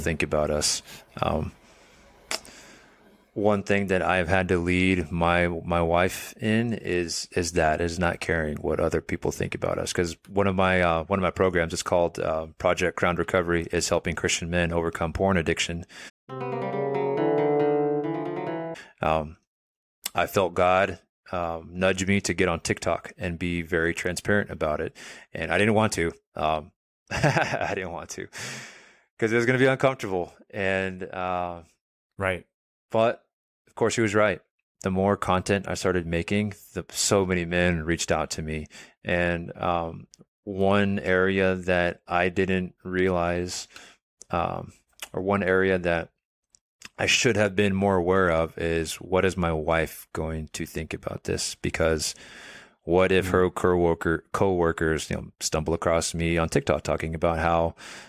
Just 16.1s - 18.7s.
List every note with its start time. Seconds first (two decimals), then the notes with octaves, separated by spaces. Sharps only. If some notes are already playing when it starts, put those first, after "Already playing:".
16.29 C3 C4
16.41 B3
16.52 A#3
16.62 G3
16.73 C#3 G3
16.94 F#3
17.17 D3 E3
17.38 D#3
17.60 D#3
18.03 D3 E3
18.14 F3
18.25 F3
18.36 F#3
18.47 E3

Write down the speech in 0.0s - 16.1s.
think about us. Um, one thing that I've had to lead my my wife in is is that is not caring what other people think about us because one of my uh, one of my programs is called uh, Project Crown Recovery is helping Christian men overcome porn addiction.